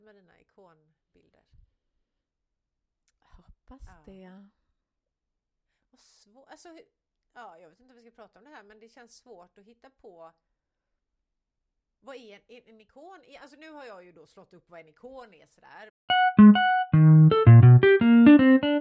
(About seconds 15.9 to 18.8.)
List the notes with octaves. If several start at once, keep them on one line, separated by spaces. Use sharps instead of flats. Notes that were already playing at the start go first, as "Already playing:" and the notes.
F#5
G#3
F#5
D#3
A4
A#2
B2
G4
A#3
D4
C4
D4